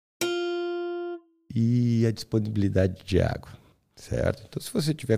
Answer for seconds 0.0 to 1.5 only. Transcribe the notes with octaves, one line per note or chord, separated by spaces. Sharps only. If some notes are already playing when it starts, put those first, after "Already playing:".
F4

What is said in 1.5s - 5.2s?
e a disponibilidade de água certo? Então, se você tiver